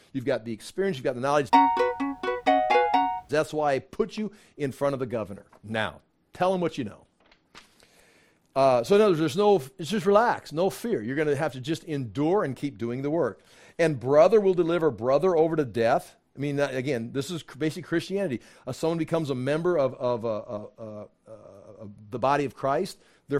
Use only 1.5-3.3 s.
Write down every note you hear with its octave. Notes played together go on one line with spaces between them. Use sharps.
C#4 F#5 A#5
F#4 B4
C#4
F#4 B4
C#4 D#5 F#5
F#4 B4 F5 G#5
C#4 F#5 A#5